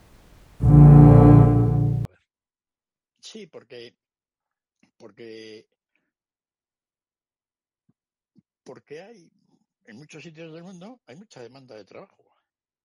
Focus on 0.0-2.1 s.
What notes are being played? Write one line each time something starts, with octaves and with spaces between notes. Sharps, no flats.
A#1 D3